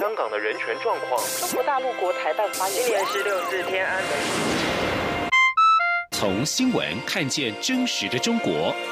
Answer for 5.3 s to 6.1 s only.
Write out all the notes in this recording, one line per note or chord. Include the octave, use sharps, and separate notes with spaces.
C6
E6
F5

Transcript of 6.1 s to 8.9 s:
从新闻看见真实的中国，